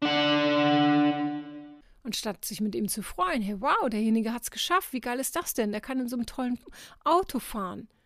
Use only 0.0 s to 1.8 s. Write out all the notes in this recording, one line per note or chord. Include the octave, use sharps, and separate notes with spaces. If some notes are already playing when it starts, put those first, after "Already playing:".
D4 F#5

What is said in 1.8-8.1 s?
Und statt sich mit ihm zu freuen, hey, wow, derjenige hat's geschafft, wie geil ist das denn? Der kann in so einem tollen Auto fahren.